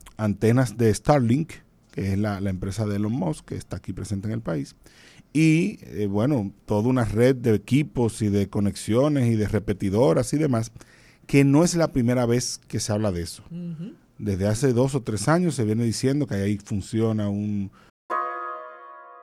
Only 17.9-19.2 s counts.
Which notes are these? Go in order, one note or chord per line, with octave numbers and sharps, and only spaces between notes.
F4 B4 C#5 D#5